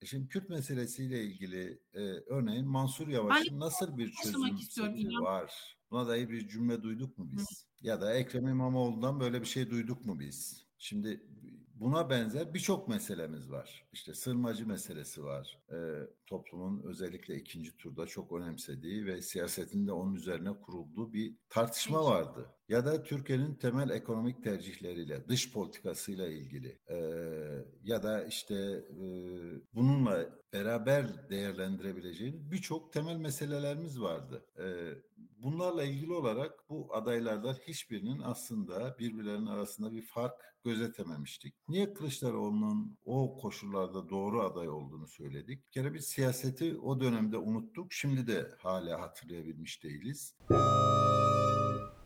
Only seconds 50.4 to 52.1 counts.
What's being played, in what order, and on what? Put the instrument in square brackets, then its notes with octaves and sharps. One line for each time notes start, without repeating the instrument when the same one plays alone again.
[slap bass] G#2 C3 [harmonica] D5 D#6